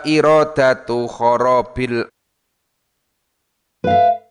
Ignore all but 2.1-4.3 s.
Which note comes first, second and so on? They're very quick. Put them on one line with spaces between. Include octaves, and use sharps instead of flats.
B4 F5 E5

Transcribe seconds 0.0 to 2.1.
iradatu kharabil